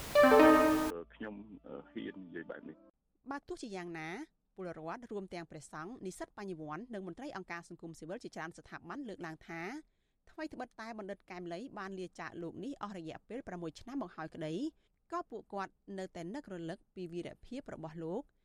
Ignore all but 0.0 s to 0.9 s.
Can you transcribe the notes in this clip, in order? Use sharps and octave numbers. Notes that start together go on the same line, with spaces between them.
D5
C4
A4
D#4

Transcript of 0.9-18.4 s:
ខ្ញុំហ៊ាននិយាយបែបនេះបើទោះជាយ៉ាងណាពលរដ្ឋរួមទាំងព្រះសង្ឃនិស្សិតបញ្ញវន្តនិងមន្ត្រីអង្គការសង្គមស៊ីវិលជាច្រើនស្ថាប័នលើកឡើងថា ថ្មីត្បិតតែបណ្ឌិតកែមលីបានលាចាកលោកនេះអស់រយៈពេល6ឆ្នាំមកហើយក្តី ក៏ពួកគាត់នៅតែនឹករលឹកពីវីរភាពរបស់លោក